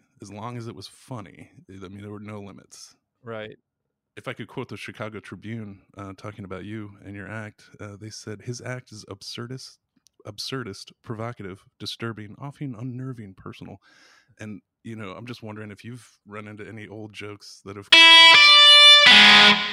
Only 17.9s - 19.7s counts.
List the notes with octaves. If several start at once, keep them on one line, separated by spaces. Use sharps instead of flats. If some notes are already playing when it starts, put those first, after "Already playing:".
E4
D5
G#3 B3